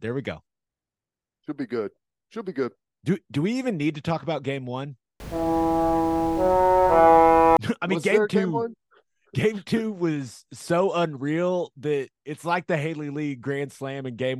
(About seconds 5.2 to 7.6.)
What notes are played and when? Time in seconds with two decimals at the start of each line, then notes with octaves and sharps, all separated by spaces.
5.32 E3
6.35 F#3
6.88 E3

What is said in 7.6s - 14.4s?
I mean, game two. game? Game two was so unreal that it's like the Haley Lee Grand Slam in game